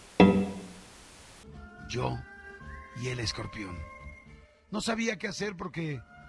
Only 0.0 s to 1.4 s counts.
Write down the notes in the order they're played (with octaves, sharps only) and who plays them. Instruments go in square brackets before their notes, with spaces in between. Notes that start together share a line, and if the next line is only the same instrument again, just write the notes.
[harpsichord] G2